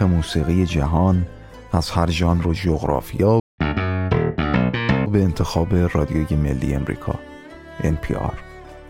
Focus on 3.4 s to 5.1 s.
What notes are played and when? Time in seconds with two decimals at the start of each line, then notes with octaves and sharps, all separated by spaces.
3.60 D2
3.77 F#2
4.11 D#1
4.38 D2
4.54 B1
4.73 A#2
4.89 C2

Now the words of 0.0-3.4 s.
موسیقی جهان از هر ژانر و جغرافیا